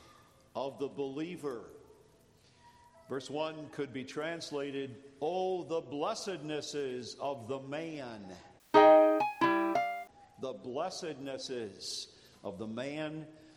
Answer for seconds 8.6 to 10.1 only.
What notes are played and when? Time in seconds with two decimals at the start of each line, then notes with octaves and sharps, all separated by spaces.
8.74 D#4 G#4 D#5 G5
9.20 G#5
9.41 G3 E4
9.75 F5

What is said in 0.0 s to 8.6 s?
of the believer. Verse 1 could be translated, Oh, the blessednesses of the man,